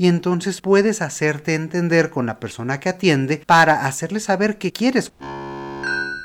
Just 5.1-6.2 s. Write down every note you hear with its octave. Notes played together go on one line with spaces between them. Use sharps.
C#2
F#6 G6